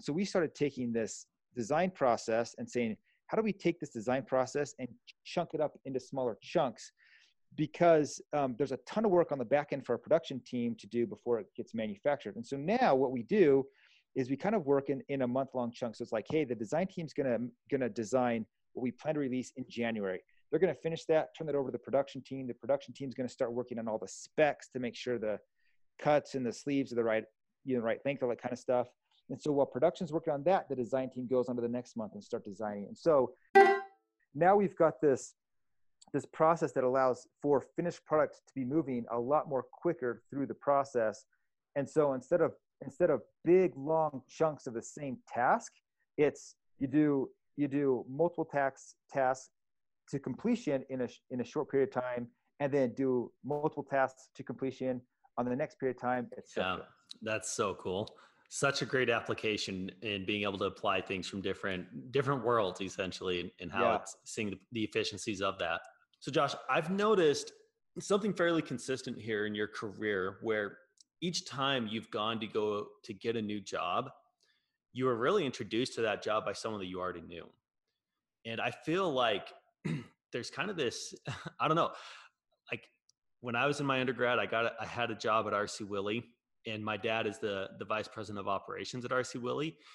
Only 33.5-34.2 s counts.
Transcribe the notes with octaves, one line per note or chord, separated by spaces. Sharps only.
G4
F4
G4